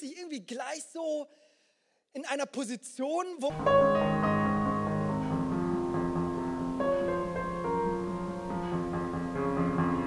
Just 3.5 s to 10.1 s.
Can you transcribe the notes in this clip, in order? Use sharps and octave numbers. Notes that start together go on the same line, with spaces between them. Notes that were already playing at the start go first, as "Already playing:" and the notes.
Already playing: D#3
G#2
C#5
G#2
D#5
D#3
G#2 D#5
G#2
G#2
D#3
C3
F2
F3
F3
F2
F2
C3
F2
F3 C#5
F3
C5
F3
C5
F3
F#2 A#4
F3
F3
F3
F3
F2
F2
F2
C#3
F2
F2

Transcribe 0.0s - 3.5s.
sich irgendwie gleich so in einer Position, wo